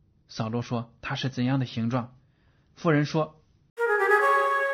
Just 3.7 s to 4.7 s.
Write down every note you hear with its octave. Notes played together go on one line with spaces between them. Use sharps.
A#4
G#4
G4
G#4
C#5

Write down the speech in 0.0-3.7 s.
扫罗说：“他是怎样的形状？”妇人说